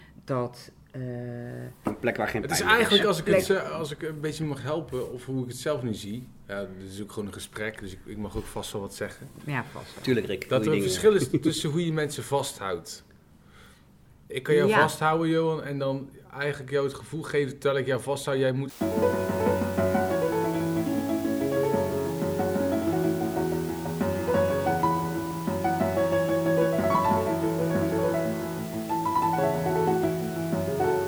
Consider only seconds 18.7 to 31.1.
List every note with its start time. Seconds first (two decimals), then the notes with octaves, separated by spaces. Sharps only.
18.81 F#2 E4
18.92 A4
18.97 F#2 B4
19.13 F#2
19.29 F#2
19.40 A4
19.46 F#2 B4
19.62 F#2
19.78 F#2 E5
19.94 F#2 F#5
20.10 E3 C#5
20.22 B4
20.28 E3 A4
20.43 E3 E4
20.54 E4
20.60 E3
20.75 A2 E4
20.86 C#4
20.92 A2
20.98 C#4
21.08 A2 E4
21.24 A2 C#4
21.40 C#3 E4
21.52 C#5
21.57 C#3
21.63 A4
21.74 F#2
21.90 C#3
22.05 E3
22.22 F#2
22.39 F#2 F#4
22.55 F#2 C#4
22.72 A2 E4
22.82 E4
22.87 E3
22.93 F#4
23.03 A2 E4
23.20 A2 F#4
23.36 E2 F#4
23.52 E2
23.68 E3
23.85 E2
24.01 F#2
24.18 E3
24.28 B4
24.34 F#2 C#5
24.50 C#3 C#5
24.66 E2 F#5
24.82 E3 B5
24.99 E3
25.15 E3
25.32 E3
25.47 F#2
25.64 E3 F#5
25.80 F#2 E5
25.96 E3 C#5
26.12 E3 C#5
26.28 E3 C#5
26.45 E3 C#5
26.57 B4
26.61 E3 C#5
26.73 E5
26.78 F#2
26.83 E5
26.90 C#6
26.94 F#2 B5
27.04 A5
27.11 F#2
27.16 A4
27.26 E3 E4
27.43 E3 A4
27.59 E3 B4
27.70 F#2 C#5
27.81 E4
27.92 E3 A4
27.98 C#5
28.03 B4
28.09 E3
28.14 E5
28.25 A2
28.41 E3
28.57 A2
28.72 A2
28.89 E3 A5
29.05 E3 B5
29.15 B5
29.22 E3 A5
29.33 F#5
29.38 C#3 C#5
29.43 E5
29.54 E2
29.66 E3 F#4
29.75 A4
29.87 A2 F#4
30.03 E3 E4
30.20 A2
30.36 E3
30.53 F#2
30.68 C#3
30.80 F#4
30.84 A4